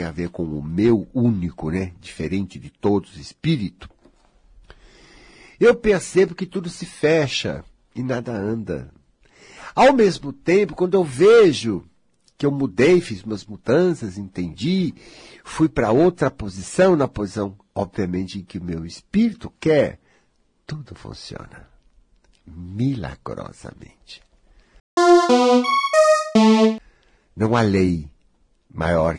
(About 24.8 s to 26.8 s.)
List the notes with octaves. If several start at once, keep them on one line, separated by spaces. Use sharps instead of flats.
F4
B3
C#6
D#5
A3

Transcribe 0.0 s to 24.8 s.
a ver com o meu único, né, diferente de todos, espírito, eu percebo que tudo se fecha e nada anda. Ao mesmo tempo, quando eu vejo que eu mudei, fiz umas mudanças, entendi, fui para outra posição, na posição, obviamente, em que o meu espírito quer, tudo funciona. Milagrosamente.